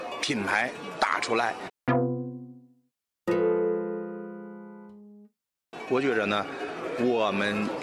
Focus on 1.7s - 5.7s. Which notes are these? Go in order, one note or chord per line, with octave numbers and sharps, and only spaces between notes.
C3 B3 F4
F3 G#3 A4 B4